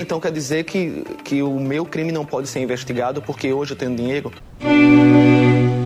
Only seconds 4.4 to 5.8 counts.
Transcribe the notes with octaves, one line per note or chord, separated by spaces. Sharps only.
B2 D4
D4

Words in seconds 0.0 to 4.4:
Então quer dizer que, que o meu crime não pode ser investigado porque hoje eu tenho dinheiro?